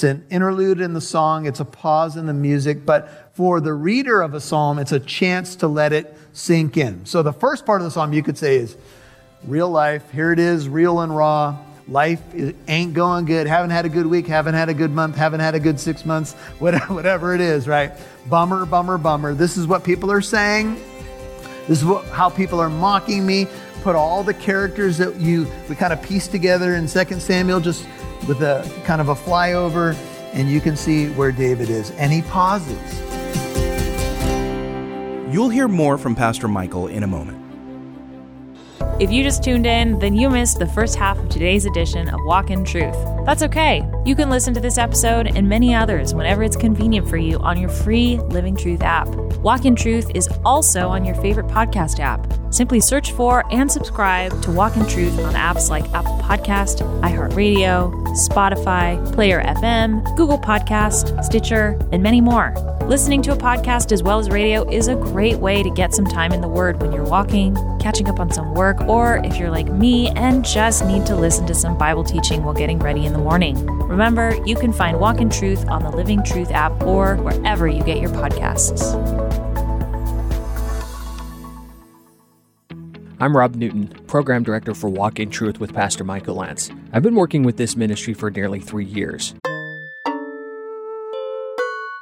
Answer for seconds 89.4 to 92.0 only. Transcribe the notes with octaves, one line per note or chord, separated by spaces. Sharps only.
D#3 C5 A6
C#4 D4 A4 A#5
C5
B4 C#6 F#6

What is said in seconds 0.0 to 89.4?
an interlude in the song, it's a pause in the music, but for the reader of a psalm, it's a chance to let it sink in. So the first part of the psalm you could say is real life. Here it is, real and raw. Life ain't going good. Haven't had a good week, haven't had a good month, haven't had a good six months, whatever it is, right? Bummer, bummer, bummer. This is what people are saying. This is what, how people are mocking me. Put all the characters that you we kind of pieced together in 2 Samuel, just with a kind of a flyover, and you can see where David is. And he pauses. You'll hear more from Pastor Michael in a moment. If you just tuned in, then you missed the first half of today's edition of Walk in Truth. That's okay. You can listen to this episode and many others whenever it's convenient for you on your free Living Truth app. Walk in Truth is also on your favorite podcast app. Simply search for and subscribe to Walk in Truth on apps like Apple Podcast, iHeartRadio, Spotify, Player FM, Google Podcast, Stitcher, and many more. Listening to a podcast as well as radio is a great way to get some time in the Word when you're walking, catching up on some work, or if you're like me and just need to listen to some Bible teaching while getting ready in the morning. Remember, you can find Walk in Truth on the Living Truth app or wherever you get your podcasts. I'm Rob Newton, Program Director for Walk in Truth with Pastor Michael Lance. I've been working with this ministry for nearly three years.